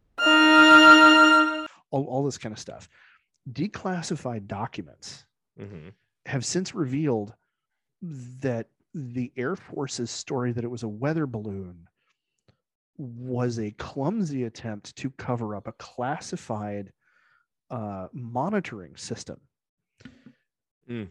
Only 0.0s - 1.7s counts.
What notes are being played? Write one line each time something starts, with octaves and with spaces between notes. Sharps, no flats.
D#4 F6